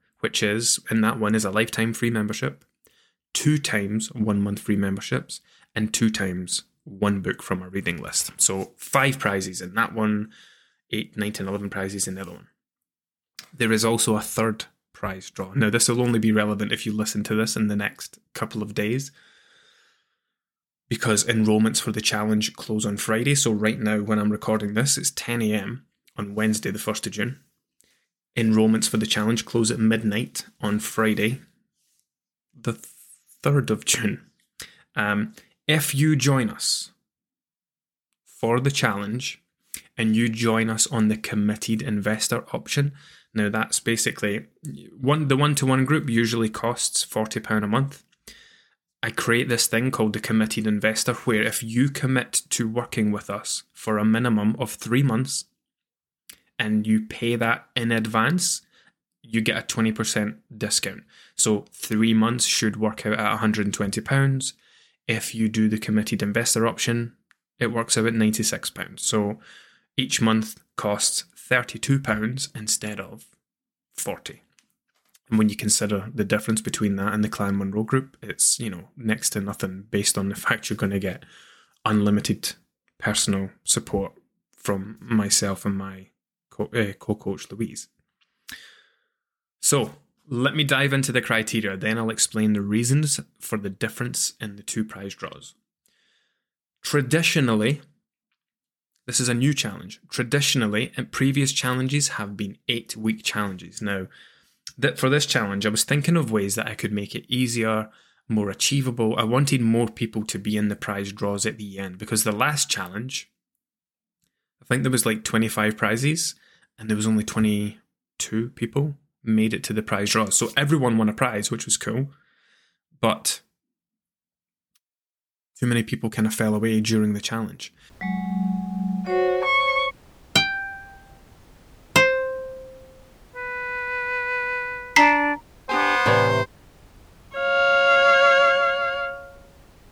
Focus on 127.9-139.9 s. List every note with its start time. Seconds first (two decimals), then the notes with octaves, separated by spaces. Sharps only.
128.01 F#3 G#3
129.06 F#4 C5 C#5
129.44 C#6
130.36 G5
131.96 C5
133.36 B4
134.96 D4 A#5 B6 C7
135.69 B3 D4 G4 C5 G#5
136.06 A2 C3 E3 C#5 D5 G#5
137.37 C#5 F5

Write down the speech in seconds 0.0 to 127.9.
which is, and that one is a lifetime free membership, two times one month free memberships, and two times one book from our reading list. So five prizes in that one, eight, nine, ten, eleven prizes in the other one. There is also a third prize draw. Now, this will only be relevant if you listen to this in the next couple of days because enrollments for the challenge close on Friday. So, right now, when I'm recording this, it's 10 a.m. on Wednesday, the 1st of June. Enrollments for the challenge close at midnight on Friday, the 3rd of June. Um, if you join us for the challenge and you join us on the committed investor option, now that's basically one the one to one group usually costs £40 a month. I create this thing called the committed investor where if you commit to working with us for a minimum of three months and you pay that in advance, you get a 20% discount. So three months should work out at £120. If you do the committed investor option, it works out at £96. So each month costs £32 instead of 40 and when you consider the difference between that and the Clan Munro group, it's, you know, next to nothing based on the fact you're going to get unlimited personal support from myself and my co uh, coach Louise. So, let me dive into the criteria, then I'll explain the reasons for the difference in the two prize draws. Traditionally, this is a new challenge. Traditionally, and previous challenges have been eight week challenges. Now, that for this challenge, I was thinking of ways that I could make it easier, more achievable. I wanted more people to be in the prize draws at the end because the last challenge, I think there was like 25 prizes and there was only 22 people made it to the prize draw. So everyone won a prize, which was cool. But too many people kind of fell away during the challenge.